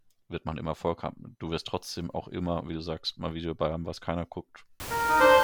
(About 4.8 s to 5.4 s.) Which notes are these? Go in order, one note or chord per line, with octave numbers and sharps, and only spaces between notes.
A#4
D#4
D4 C5